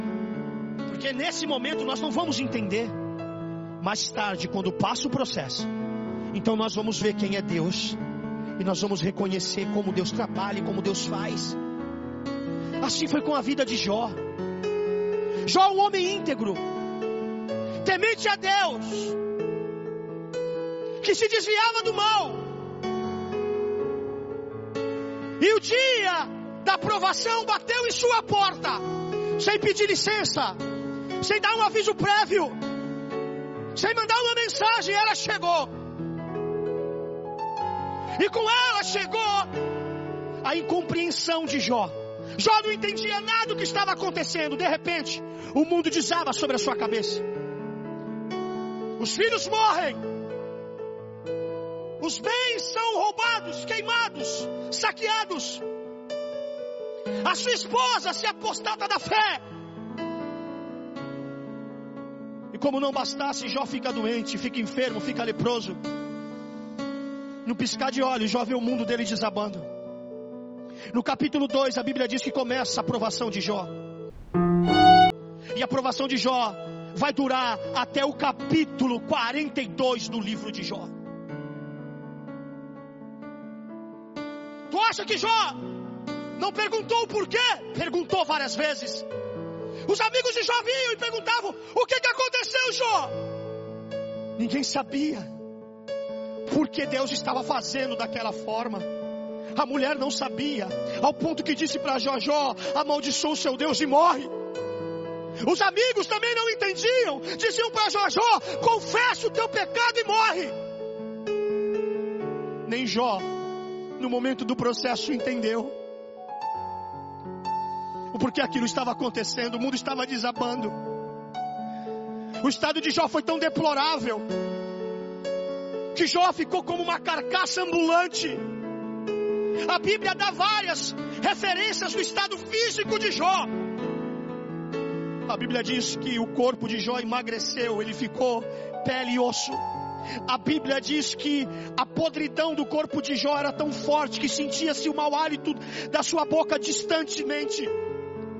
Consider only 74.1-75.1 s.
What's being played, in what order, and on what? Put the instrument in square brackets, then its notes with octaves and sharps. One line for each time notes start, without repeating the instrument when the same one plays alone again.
[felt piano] F3
[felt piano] G#2 F3 [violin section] F#5